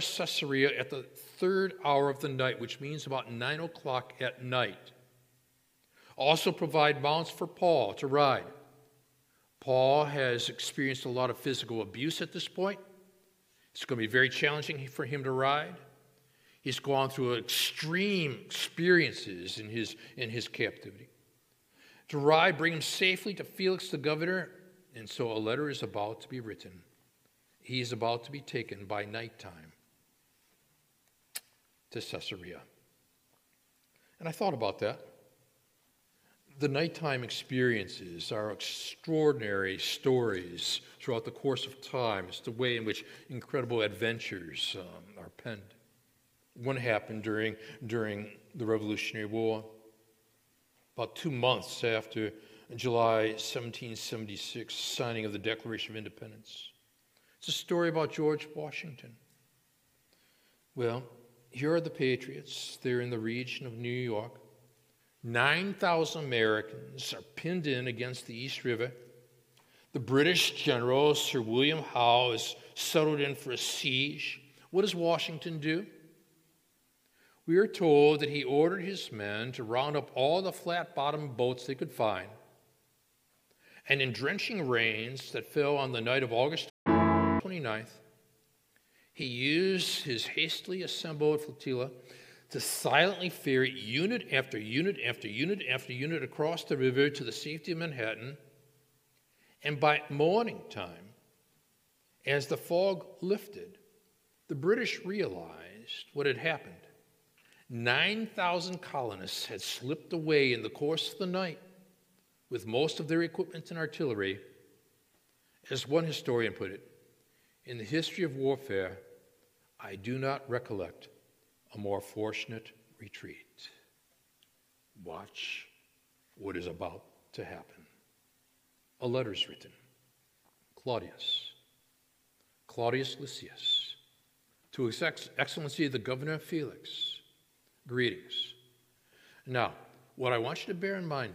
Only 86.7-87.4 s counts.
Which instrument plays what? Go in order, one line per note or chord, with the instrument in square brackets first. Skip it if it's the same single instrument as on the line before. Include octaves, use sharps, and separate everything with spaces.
[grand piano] F#2 E3 A3 C#4 E4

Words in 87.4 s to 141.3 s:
29th, he used his hastily assembled flotilla to silently ferry unit after unit after unit after unit across the river to the safety of Manhattan. And by morning time, as the fog lifted, the British realized what had happened. 9,000 colonists had slipped away in the course of the night with most of their equipment and artillery. As one historian put it, in the history of warfare, I do not recollect a more fortunate retreat. Watch what is about to happen. A letter is written. Claudius, Claudius Lysias, to His Excellency the Governor Felix, greetings. Now, what I want you to bear in mind